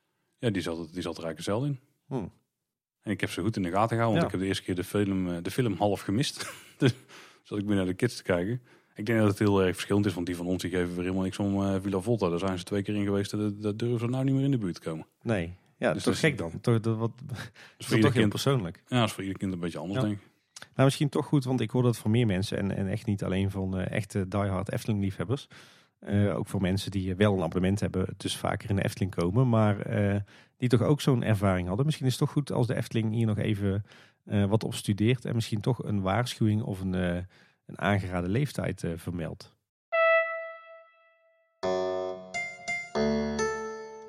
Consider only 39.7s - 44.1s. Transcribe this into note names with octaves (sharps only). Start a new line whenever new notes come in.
E5
F#2
F5
F5
D2
A4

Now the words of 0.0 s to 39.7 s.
ja die, zat, die zat er eigenlijk hetzelfde in. Hm. En ik heb ze goed in de gaten gehouden, want Ja. ik heb de eerste keer de film, eh, de film half gemist. dus zat ik weer naar de kids te kijken. Ik denk dat het heel erg verschillend is, want die van ons die geven weer helemaal niks om eh, Villa Volta. Daar zijn ze twee keer in geweest, dat, dat durven ze nou niet meer in de buurt te komen. Nee. Ja, dat Dus is toch dat is- gek dan. Toch, dat, wat, dat is voor toch heel kind, persoonlijk. ja, dat is voor ieder kind een beetje anders, Ja. denk ik. Maar misschien toch goed, want ik hoor dat van meer mensen. En, en echt niet alleen van eh, echte diehard Efteling-liefhebbers. Eh, ook voor mensen die wel een abonnement hebben, dus vaker in de Efteling komen. Maar die toch ook zo'n ervaring hadden. Misschien is het toch goed als de Efteling hier nog even eh, wat op studeert. En misschien toch een waarschuwing of een, eh, een aangeraden leeftijd eh, vermeldt.